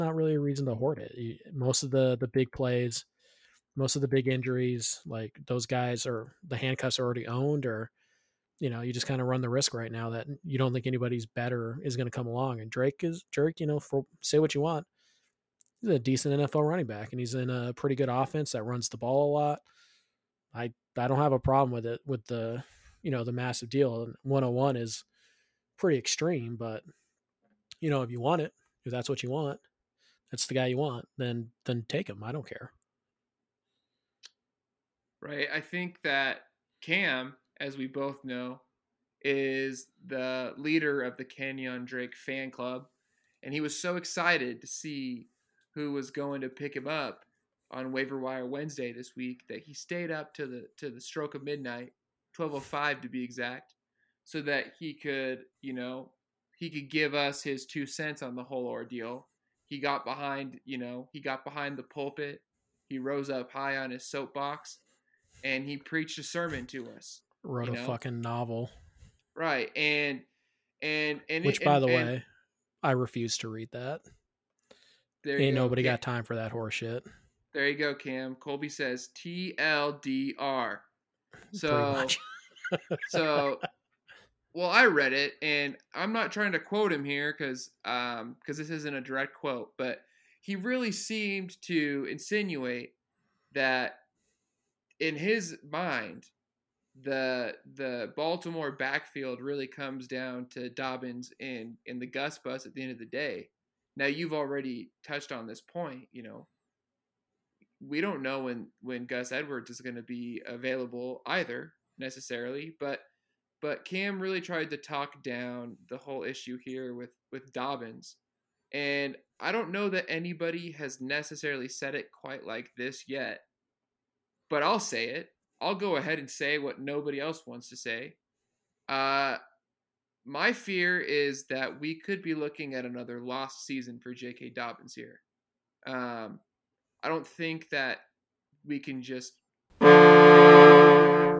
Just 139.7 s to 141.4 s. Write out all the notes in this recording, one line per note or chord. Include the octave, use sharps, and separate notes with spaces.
D3 F3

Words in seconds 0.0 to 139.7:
not really a reason to hoard it. Most of the the big plays, most of the big injuries, like those guys are the handcuffs are already owned, or you know, you just kind of run the risk right now that you don't think anybody's better is going to come along. And Drake is Drake, you know, for say what you want, he's a decent NFL running back, and he's in a pretty good offense that runs the ball a lot. I I don't have a problem with it with the you know the massive deal. And 101 is pretty extreme, but you know, if you want it, if that's what you want, that's the guy you want, then then take him. I don't care. Right. I think that Cam, as we both know, is the leader of the Kenyan Drake fan club, and he was so excited to see who was going to pick him up on waiver wire Wednesday this week that he stayed up to the to the stroke of midnight, 12:05 to be exact, so that he could, you know, he could give us his two cents on the whole ordeal. He got behind, you know, he got behind the pulpit. He rose up high on his soapbox and he preached a sermon to us. Wrote a know? fucking novel. Right. And and and Which and, by the and, way, I refuse to read that. there Ain't go. nobody Cam- got time for that horse shit. There you go, Cam. Colby says TLDR. So so well i read it and i'm not trying to quote him here because um because this isn't a direct quote but he really seemed to insinuate that in his mind the the Baltimore backfield really comes down to Dobbins and in the Gus bus at the end of the day. Now you've already touched on this point, you know. We don't know when when Gus Edwards is going to be available either necessarily, but but Cam really tried to talk down the whole issue here with with Dobbins. And I don't know that anybody has necessarily said it quite like this yet. But I'll say it I'll go ahead and say what nobody else wants to say. Uh, my fear is that we could be looking at another lost season for J.K. Dobbins here. Um, I don't think that we can just